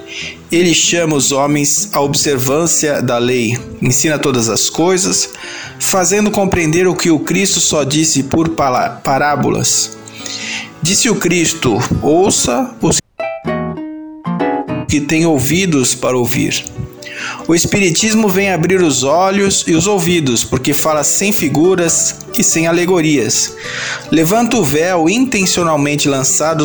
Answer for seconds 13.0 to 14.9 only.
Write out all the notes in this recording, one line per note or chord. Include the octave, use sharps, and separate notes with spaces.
E5 G5
E2 A#3 F#4 D#5
D#4
F3 A#3 C6
C#4 D4 F#4 G#4 B4 E5
F2 B2 D3 D#4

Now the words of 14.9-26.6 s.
que têm ouvidos para ouvir. O Espiritismo vem abrir os olhos e os ouvidos, porque fala sem figuras e sem alegorias. Levanta o véu intencionalmente lançado